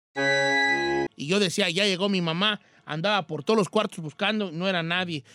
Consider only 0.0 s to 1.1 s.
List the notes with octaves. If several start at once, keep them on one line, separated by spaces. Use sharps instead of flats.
C#3 G#5 B6
C#2